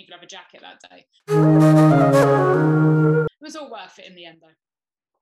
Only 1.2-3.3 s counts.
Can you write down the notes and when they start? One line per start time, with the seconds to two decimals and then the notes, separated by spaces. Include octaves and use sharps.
1.28 D#3 G#4
1.44 D#5
1.56 C#5
1.60 D#5
1.76 D#5
1.91 C#3 F5
2.01 D#5
2.12 C#5
2.23 G#4
2.38 F#4
2.54 D#3 A#4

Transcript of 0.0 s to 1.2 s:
even have a jacket that day. It